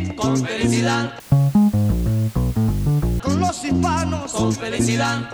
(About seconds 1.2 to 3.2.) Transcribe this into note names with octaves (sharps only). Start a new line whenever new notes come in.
C#3
G#3
G#2
A#1
A2
B1
A2
G1
D3
A#1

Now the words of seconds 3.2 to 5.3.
Con los hispanos con felicidad.